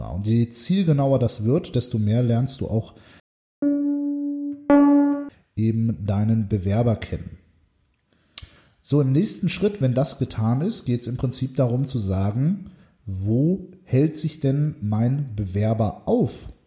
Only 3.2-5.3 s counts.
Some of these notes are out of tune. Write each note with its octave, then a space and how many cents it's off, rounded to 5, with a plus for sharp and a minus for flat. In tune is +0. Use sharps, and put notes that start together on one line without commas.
D4 -40
D4 -45